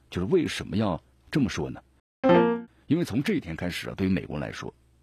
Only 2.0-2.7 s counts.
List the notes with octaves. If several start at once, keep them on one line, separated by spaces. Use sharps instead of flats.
C4
F3
A#3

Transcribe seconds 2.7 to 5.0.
因为从这一天开始啊，对于美国来说。